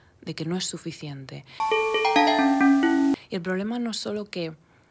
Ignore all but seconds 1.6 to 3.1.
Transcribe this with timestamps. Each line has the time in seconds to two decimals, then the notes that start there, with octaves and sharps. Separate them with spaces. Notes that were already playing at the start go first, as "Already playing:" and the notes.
Already playing: A5 C#6
1.72 A4
1.94 A4
2.05 G5 A#5
2.16 D4 F5 A5
2.27 E5 G5
2.39 C#4
2.61 C#4
2.83 E4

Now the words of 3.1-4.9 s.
Y el problema no es solo que